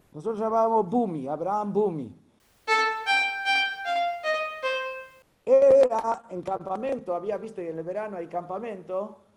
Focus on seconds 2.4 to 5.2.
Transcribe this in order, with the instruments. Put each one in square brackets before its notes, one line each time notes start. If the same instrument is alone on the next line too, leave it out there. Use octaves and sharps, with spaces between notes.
[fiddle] A4
G5
G5
F5
D#5
C5